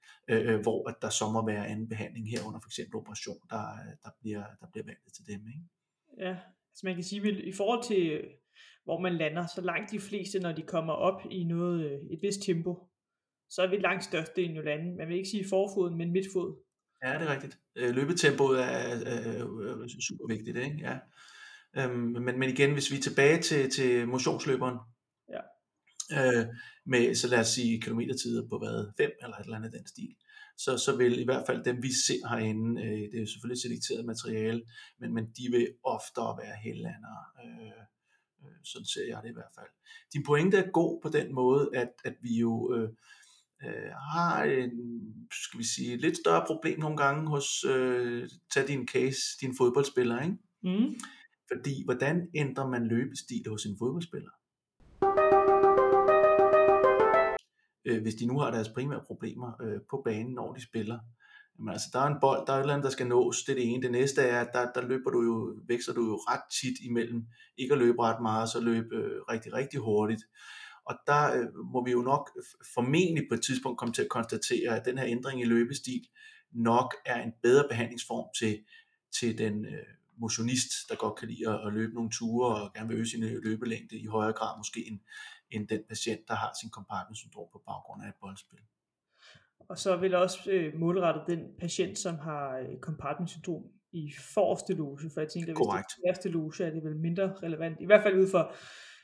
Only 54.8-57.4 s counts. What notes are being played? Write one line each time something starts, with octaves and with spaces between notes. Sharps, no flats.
G4
D#5
G4
G4
G4
C5
G4
D#5
D#5
G4
D#5
G4
C5
A4
E5